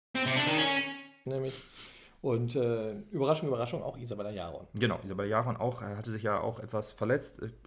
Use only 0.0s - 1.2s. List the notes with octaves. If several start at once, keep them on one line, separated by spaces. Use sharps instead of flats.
C4
C3
D4
D#3
C#4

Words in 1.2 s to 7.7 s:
Genau. nämlich. Und äh, Überraschung, Überraschung, auch Isabella Jaron. Genau, Isabella Jaron auch, hatte sich ja auch etwas verletzt, äh,